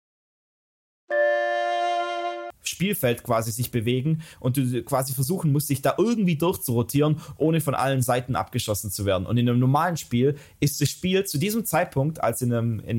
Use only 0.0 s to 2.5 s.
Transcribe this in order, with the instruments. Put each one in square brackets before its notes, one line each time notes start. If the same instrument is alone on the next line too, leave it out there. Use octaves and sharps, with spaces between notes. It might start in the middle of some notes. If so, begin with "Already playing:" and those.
[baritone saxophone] F4 [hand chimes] D5 A6